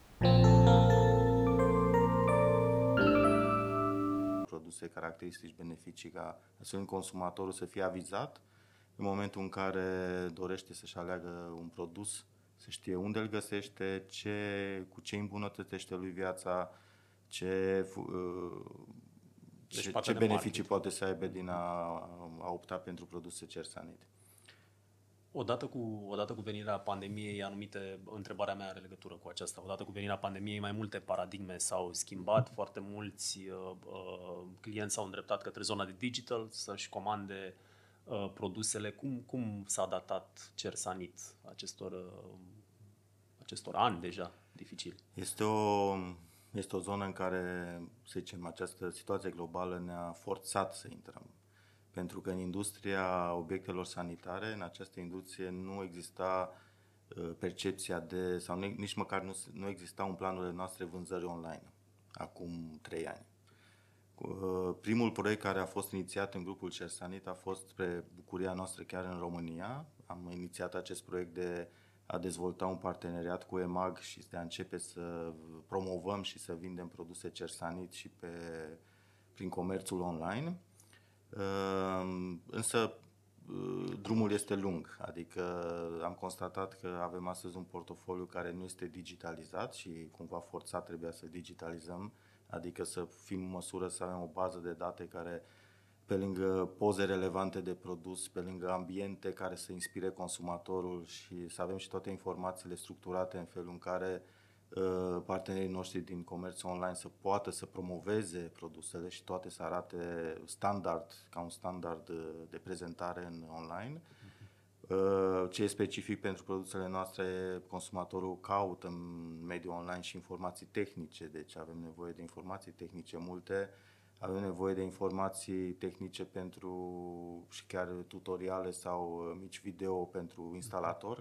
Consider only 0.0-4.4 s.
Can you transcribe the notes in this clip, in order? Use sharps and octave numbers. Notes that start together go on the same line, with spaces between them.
A#1 A#2 F3 C4
A4
A#3 A#4
A4 A5
D6
C5 C6
A#4 A#5
D5 D6
A2 G3 D4 F6
E6
D6
E5 E6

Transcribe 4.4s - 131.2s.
produse, caracteristici, beneficii, ca astfel încât consumatorul să fie avizat în momentul în care dorește să-și aleagă un produs, să știe unde îl găsește, ce, cu ce îmbunătățește lui viața, ce, fu- uh, Deci ce, partea ce de beneficii marketing. poate să aibă din a, a opta pentru produse cersanite. Odată cu, odată cu venirea pandemiei, anumite, întrebarea mea are legătură cu aceasta, odată cu venirea pandemiei, mai multe paradigme s-au schimbat, foarte mulți uh, uh, clienți s-au îndreptat către zona de digital să-și comande uh, produsele. Cum, cum s-a datat Cersanit acestor, uh, acestor ani deja dificili? Este o, este o zonă în care, să zicem, această situație globală ne-a forțat să intrăm. Pentru că în industria obiectelor sanitare, în această industrie, nu exista uh, percepția de, sau nu- nici măcar nu, nu exista un planurile noastre vânzări online, acum trei ani. Uh, Primul proiect care a fost inițiat în grupul Cersanit a fost spre bucuria noastră chiar în România. Am inițiat acest proiect de a dezvolta un parteneriat cu EMAG și de a începe să promovăm și să vindem produse Cersanit și pe, prin comerțul online. Uh, Însă uh, drumul este lung, adică am constatat că avem astăzi un portofoliu care nu este digitalizat și cumva forțat trebuia să digitalizăm, adică să fim în măsură să avem o bază de date care pe lângă poze relevante de produs, pe lângă ambiente care să inspire consumatorul și să avem și toate informațiile structurate în felul în care uh, partenerii noștri din comerț online să poată să promoveze produsele și toate să arate standard, ca un standard uh, de prezentare în online. Uh, Ce e specific pentru produsele noastre, consumatorul caută în mediul online și informații tehnice, deci avem nevoie de informații tehnice multe, avem nevoie de informații tehnice pentru și chiar tutoriale sau uh, mici video pentru instalator,